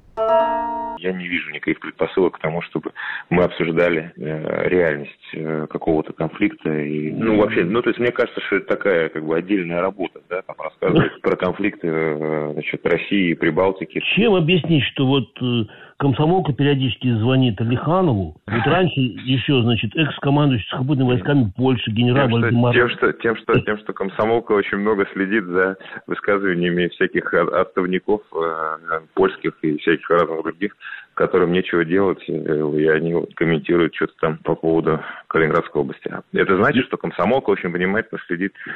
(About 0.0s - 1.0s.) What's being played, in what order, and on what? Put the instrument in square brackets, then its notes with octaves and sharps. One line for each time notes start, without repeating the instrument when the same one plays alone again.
[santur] A3
A#3
D4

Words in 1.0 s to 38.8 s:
Я не вижу никаких предпосылок к тому, чтобы мы обсуждали э, реальность э, какого-то конфликта. И, ну, вообще, ну, то есть мне кажется, что это такая как бы отдельная работа, да, там рассказывать про конфликты, э, значит, России и Прибалтики. Чем объяснить, что вот комсомолка периодически звонит Алиханову. Вот раньше еще, значит, экс-командующий сухопутными войсками Польши, генерал тем, Вальдемар. Тем что, тем, что, тем, что комсомолка очень много следит за высказываниями всяких отставников э, польских и всяких разных других, которым нечего делать, э, и они вот комментируют что-то там по поводу Калининградской области. Это значит, что комсомолка очень внимательно следит